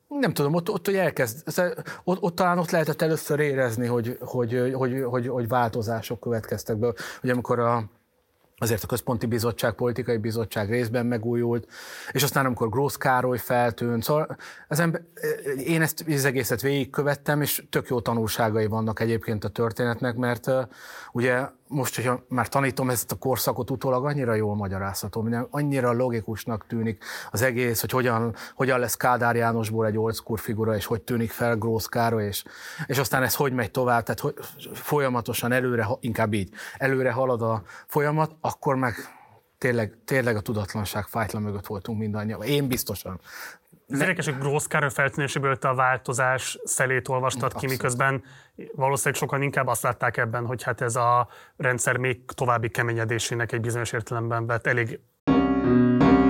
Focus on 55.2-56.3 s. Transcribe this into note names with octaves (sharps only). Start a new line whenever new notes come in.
C2 C#4
B2
C2 C#4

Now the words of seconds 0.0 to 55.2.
Nem tudom, ott, ott hogy elkezd, ott, ott, talán ott lehetett először érezni, hogy, hogy, hogy, hogy, hogy változások következtek be. Hogy amikor a, azért a Központi Bizottság, Politikai Bizottság részben megújult, és aztán amikor Grósz Károly feltűnt, szóval az ember, én ezt az egészet végigkövettem, és tök jó tanulságai vannak egyébként a történetnek, mert ugye most, hogyha már tanítom ezt a korszakot utólag, annyira jól magyarázható, minden, annyira logikusnak tűnik az egész, hogy hogyan, hogyan lesz Kádár Jánosból egy old school figura, és hogy tűnik fel Grósz Károly, és, és aztán ez hogy megy tovább, tehát hogy folyamatosan előre, inkább így, előre halad a folyamat, akkor meg tényleg, tényleg a tudatlanság fájtla mögött voltunk mindannyian. Én biztosan. Ez érdekes, hogy Grósz Károly feltűnéséből te a változás szelét olvastad Abszolút. ki, miközben valószínűleg sokan inkább azt látták ebben, hogy hát ez a rendszer még további keményedésének egy bizonyos értelemben vett elég